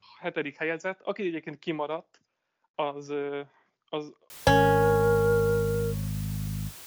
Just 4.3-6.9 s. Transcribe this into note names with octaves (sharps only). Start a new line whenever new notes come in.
G#1 C#4 A#4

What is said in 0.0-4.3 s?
hetedik helyezett. Aki egyébként kimaradt, az, az